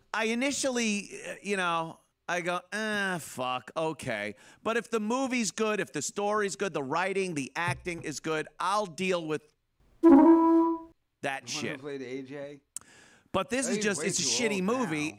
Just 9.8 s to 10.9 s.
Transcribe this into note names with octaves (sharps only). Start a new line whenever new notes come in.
E4
C#4
D#4
E4